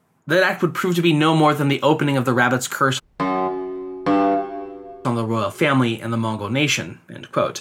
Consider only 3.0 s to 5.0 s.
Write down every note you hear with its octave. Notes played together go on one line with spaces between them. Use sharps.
F#2
G2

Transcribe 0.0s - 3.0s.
that act would prove to be no more than the opening of the rabbit's curse